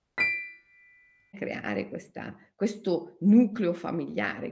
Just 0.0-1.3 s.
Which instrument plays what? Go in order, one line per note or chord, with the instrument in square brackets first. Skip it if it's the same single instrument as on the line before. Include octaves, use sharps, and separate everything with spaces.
[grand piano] B6 D7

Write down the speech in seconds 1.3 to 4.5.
creare questa, questo nucleo familiare